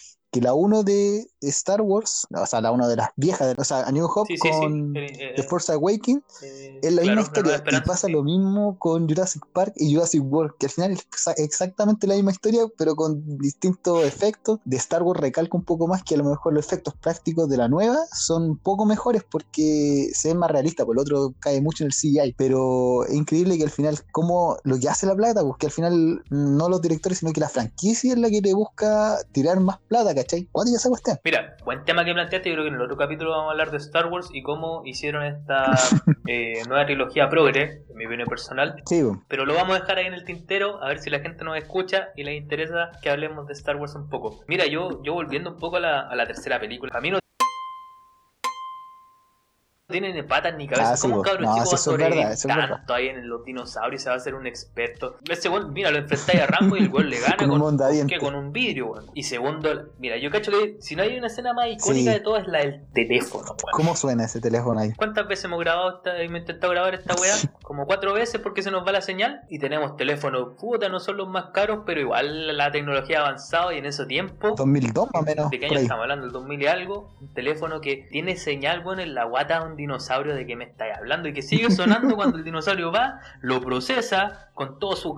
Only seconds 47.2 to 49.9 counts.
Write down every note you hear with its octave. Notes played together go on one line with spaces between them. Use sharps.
C6
C6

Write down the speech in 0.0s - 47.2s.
que la 1 de Star Wars, o sea, la 1 de las viejas, o sea, A New Hope Sí, sí, sí. con eh, The Force Awakens, eh, es la claro, misma historia. Y pasa lo mismo con Jurassic Park y Jurassic World, que al final es exa- exactamente la misma historia, pero con distintos efectos. De Star Wars recalca un poco más que a lo mejor los efectos prácticos de la nueva son un poco mejores porque se ven más realistas, por el otro cae mucho en el CGI. Pero es increíble que al final, como lo que hace la plata, porque al final no los directores, sino que la franquicia es la que le busca tirar más plata, ¿cachai? ¿Cuándo ya esa cuestión? Mira, buen tema que planteaste. Yo creo que en el otro capítulo vamos a hablar de Star Wars y cómo hicieron esta eh, nueva trilogía progre, mi opinión personal. Sí. Pero lo vamos a dejar ahí en el tintero, a ver si la gente nos escucha y les interesa que hablemos de Star Wars un poco. Mira, yo, yo volviendo un poco a la, a la tercera película, a mí no